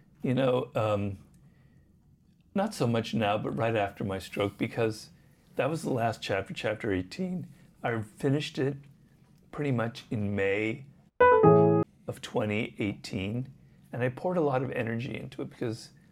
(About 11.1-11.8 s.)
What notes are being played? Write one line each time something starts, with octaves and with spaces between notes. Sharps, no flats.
B4
A4
A2 E3 G#4